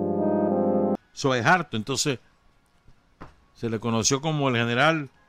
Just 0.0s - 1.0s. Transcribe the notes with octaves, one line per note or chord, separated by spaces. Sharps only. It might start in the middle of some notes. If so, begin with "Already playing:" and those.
Already playing: G2 F3 G#3
D#4
C4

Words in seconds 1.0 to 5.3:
Soeharto, entonces se le conoció como el general